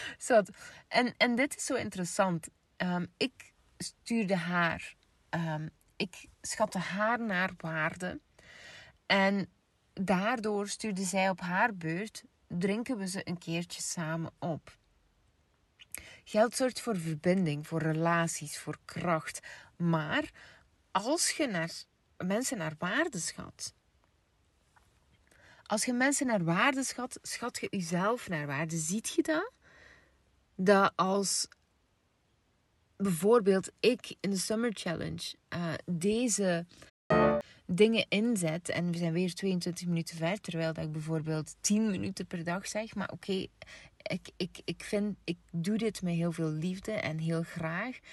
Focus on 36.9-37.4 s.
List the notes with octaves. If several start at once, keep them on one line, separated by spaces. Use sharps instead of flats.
D2 D3 F3 A3 D#5
D5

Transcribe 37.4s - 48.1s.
dingen inzet. En we zijn weer 22 minuten ver, terwijl dat ik bijvoorbeeld 10 minuten per dag zeg. Maar oké, ik, ik, ik, vind, ik doe dit met heel veel liefde en heel graag.